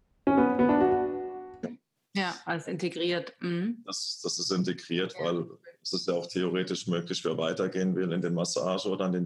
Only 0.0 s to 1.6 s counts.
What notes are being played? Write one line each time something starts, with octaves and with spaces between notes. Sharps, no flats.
C#4
B3
B3
D4
F#4
F#4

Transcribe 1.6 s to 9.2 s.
okay, Ja, alles integriert. Mhm. das, das ist integriert, Ja. weil es ist ja auch theoretisch möglich, wer weitergehen will, in den Massage- oder in den